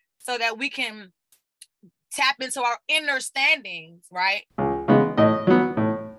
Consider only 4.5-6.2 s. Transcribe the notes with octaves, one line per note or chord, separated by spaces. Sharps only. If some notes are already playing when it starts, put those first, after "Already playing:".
C#2
C#3 G#3 B3
A2 D#5
F#3 B3
A2